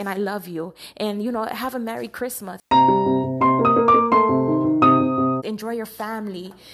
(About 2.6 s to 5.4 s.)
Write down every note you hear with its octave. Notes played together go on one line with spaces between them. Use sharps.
C3 A#5
G3
C3
C3
C3 C6
A#3
D#6
A#3
D6
A#3
A3 C6
C3
D#3
D#3
C3 D#6
C3
C3